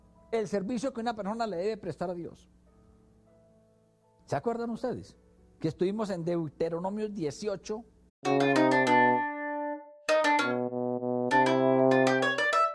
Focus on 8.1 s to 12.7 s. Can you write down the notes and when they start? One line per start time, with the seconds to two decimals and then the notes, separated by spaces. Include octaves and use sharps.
8.25 C#3 F#4
8.40 F4
8.56 C3 D#4
8.71 D4
8.87 B2 D4
10.09 D#4
10.24 D4
10.39 B2 C#4
10.70 B2
11.00 B2
11.31 C3 D4
11.46 E4
11.91 F4
12.07 G4
12.22 C#5
12.38 D5
12.53 E5